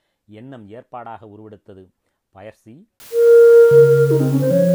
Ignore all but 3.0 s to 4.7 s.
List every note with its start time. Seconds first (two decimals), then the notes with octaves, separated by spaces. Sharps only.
3.12 A#4
3.71 C#3
4.11 D#4
4.20 C4
4.31 C#4
4.41 C5
4.51 F3 C#5